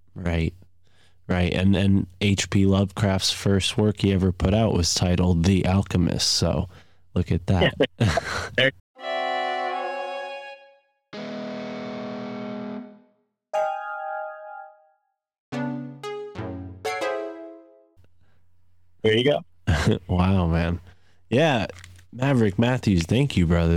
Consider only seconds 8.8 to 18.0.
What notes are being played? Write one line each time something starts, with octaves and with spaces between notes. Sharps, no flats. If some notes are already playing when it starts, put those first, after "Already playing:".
C4 F#4 D5 E5
C#5 G#5
G#3 B3
D#5 G5 G#5 D#6 F6 G#6
C#3 B3 D4
G#4
F#2 A2
A4 C#5 F#5 G#6 C7 D7
E4 G#4 C5 E5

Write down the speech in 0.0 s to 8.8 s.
Right. Right. And and H.P. Lovecraft's first work he ever put out was titled The Alchemist. So look at that.